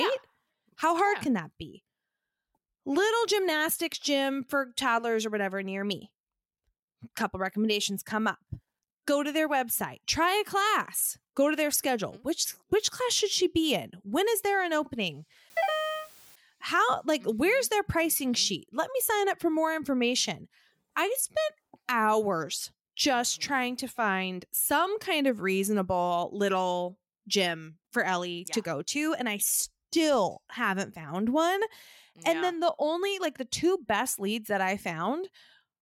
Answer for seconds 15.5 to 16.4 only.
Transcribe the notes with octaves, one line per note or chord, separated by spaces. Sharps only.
E5
G5
D#5